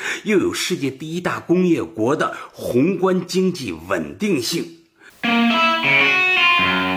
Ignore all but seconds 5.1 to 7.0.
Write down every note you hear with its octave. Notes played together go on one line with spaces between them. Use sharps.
A#3
E5 B5
C#3
F#4
F4
F#2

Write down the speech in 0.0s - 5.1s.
又有世界第一大工业国的宏观经济稳定性。